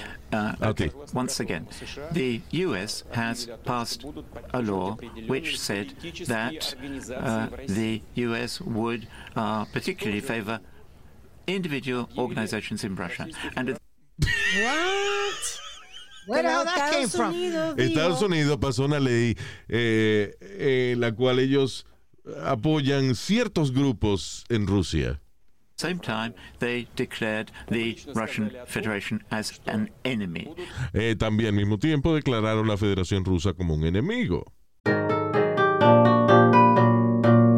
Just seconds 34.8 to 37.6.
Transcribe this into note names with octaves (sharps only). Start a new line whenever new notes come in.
G#2 D#3 F#3 A#4
A4
G#2 D#3 F#3 G#4
G4
A#2 F3 D4
F#4
A#2 F3 G4
B4
A#2 F#3
A#2 F#3